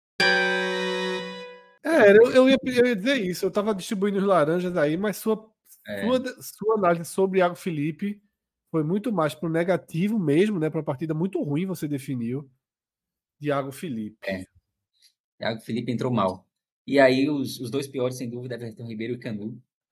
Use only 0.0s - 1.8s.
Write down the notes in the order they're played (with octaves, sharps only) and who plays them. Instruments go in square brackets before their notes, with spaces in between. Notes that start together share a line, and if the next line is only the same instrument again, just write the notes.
[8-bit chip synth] F#3 A#6 [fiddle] B4 [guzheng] C#5 D5 G5 [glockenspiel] G#6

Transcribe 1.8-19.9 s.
É, eu, eu, ia, eu ia dizer isso, eu estava distribuindo os laranjas aí, mas sua, é. sua, sua análise sobre Iago Felipe foi muito mais para o negativo mesmo, né? Para uma partida muito ruim você definiu. Thiago Felipe. É. Thiago Felipe entrou mal. E aí, os, os dois piores, sem dúvida, Everton Ribeiro e Canu.